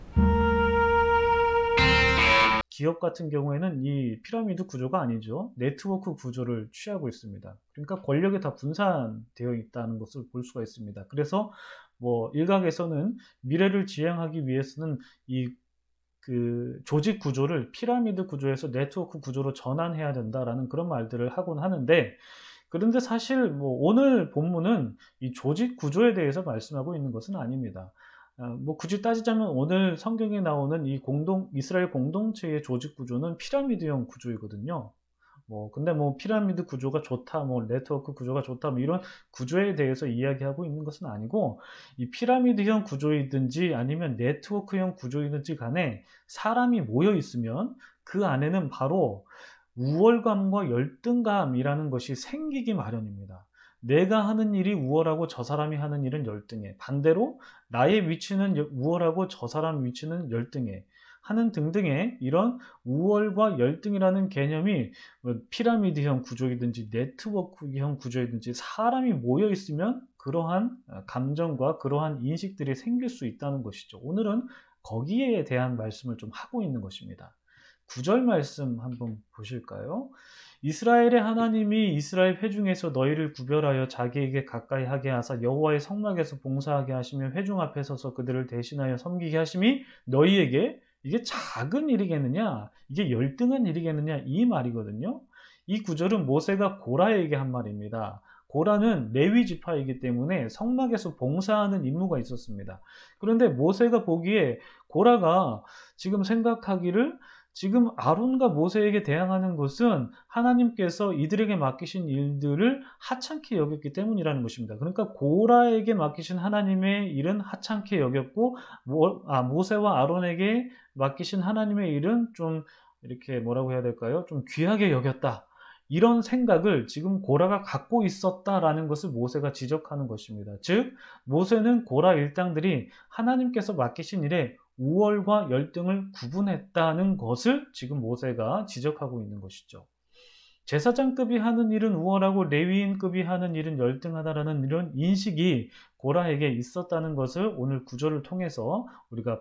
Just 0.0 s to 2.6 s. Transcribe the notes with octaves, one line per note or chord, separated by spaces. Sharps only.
D#2 G3 A3 A#4
D1 C4
A2 C#5